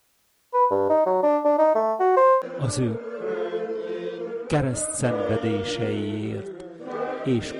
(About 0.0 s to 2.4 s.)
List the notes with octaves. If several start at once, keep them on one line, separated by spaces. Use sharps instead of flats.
B4
G2
D#4
F#3
D4
D4
D#4
A3
F#4
C5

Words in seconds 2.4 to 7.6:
az ő kereszt szenvedéseiért, és